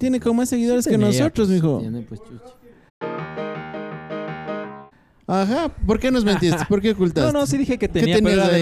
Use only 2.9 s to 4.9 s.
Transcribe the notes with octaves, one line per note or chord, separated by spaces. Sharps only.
C#3 F3 A#3 D#4
D#2
D#3 G#3 D#4
D#2
D#3 G#3 D#4
D#2
D#3 G#3 D#4
D#2
D#3 G#3 D#4
C#2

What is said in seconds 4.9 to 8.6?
Ajá, ¿por qué nos mentiste? ¿Por qué ocultaste? No, no, sí dije que ¿Qué tenía, pero tenías era de ahí?